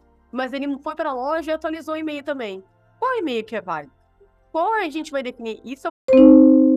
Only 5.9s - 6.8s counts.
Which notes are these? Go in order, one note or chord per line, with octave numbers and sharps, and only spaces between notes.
C4 D#4 C5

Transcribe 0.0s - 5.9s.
mas ele foi para a loja e atualizou o e-mail também. Qual e-mail que é válido? qual a gente vai definir? Isso é